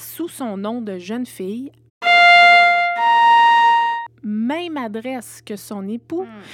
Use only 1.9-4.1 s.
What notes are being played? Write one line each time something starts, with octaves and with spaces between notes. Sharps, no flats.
F5
A#5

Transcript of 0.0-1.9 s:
sous son nom de jeune fille,